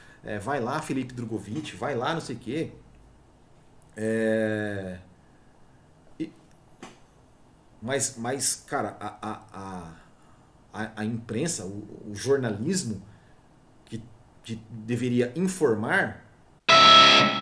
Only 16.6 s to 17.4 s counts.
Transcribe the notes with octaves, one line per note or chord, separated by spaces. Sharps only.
C#2 E5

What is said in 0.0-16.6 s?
é, vai lá, Felipe Drogovic, vai lá, não sei o quê. É, e, mas, mas, cara, a, a, a, a imprensa, o, o jornalismo que, que deveria informar